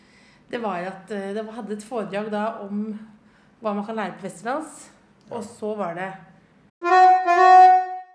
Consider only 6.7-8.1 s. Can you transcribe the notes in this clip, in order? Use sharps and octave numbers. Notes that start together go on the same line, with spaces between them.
F4
F#4
F4
F#4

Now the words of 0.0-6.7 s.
Det var at eh, det hadde et foredrag da om hva man kan lære på Westerdals. Og så var det